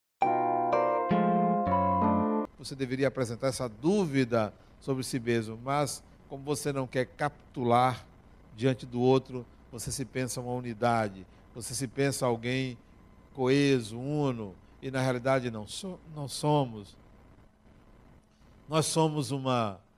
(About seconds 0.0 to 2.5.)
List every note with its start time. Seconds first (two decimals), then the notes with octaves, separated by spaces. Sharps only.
0.22 B2 D#4 F4 G5
0.73 A#4 C5 D5
1.11 F3 G#3 A3 F4 C5
1.67 F#2 C5 C#5 B5
2.01 A3 D4 D#5